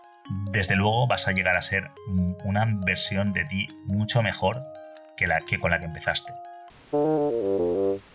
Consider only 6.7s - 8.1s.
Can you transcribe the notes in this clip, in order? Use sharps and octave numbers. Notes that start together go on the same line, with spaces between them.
D3
D#3
D3
A#2
G2
F2
G2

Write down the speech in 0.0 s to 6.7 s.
desde luego vas a llegar a ser una versión de ti mucho mejor que, la, que con la que empezaste.